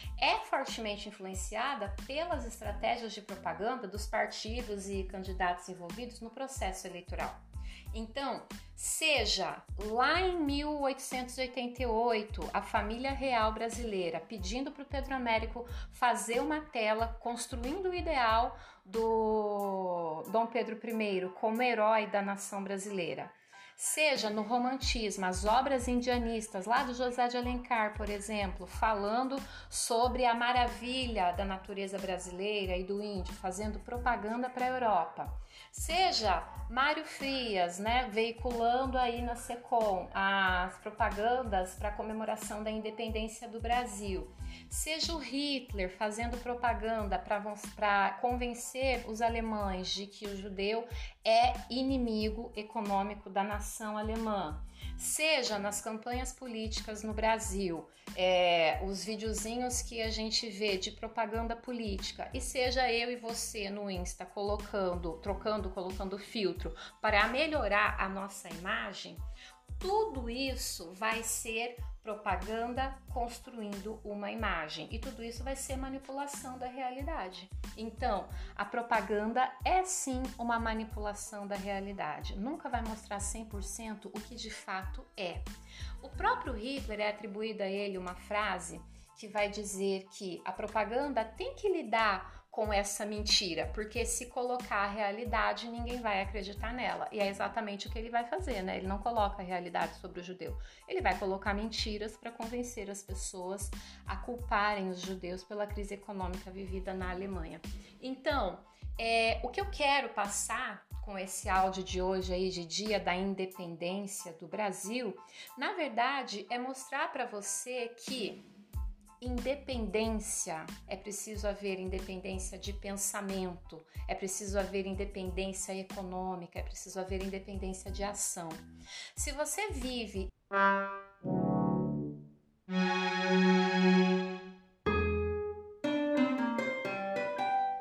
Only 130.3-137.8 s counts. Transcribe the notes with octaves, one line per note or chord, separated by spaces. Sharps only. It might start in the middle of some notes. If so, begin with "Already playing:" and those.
G3
D2 C3 E3 F#3
F#3 F#4 G#5
E2 G#3 G#4
D4
C4
A#3
C5
G3
B4
G5